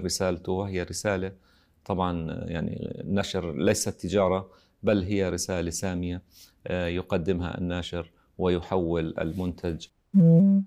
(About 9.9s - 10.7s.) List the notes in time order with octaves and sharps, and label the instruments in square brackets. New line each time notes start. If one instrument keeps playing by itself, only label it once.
[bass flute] G3
E3
G3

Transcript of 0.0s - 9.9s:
رسالته وهي رسالة طبعا يعني النشر ليست تجارة بل هي رسالة سامية يقدمها الناشر ويحول المنتج